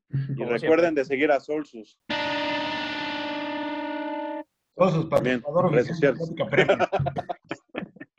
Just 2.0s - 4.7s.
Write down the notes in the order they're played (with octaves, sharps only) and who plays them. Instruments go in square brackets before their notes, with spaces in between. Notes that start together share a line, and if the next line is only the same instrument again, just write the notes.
[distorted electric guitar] D4 D#4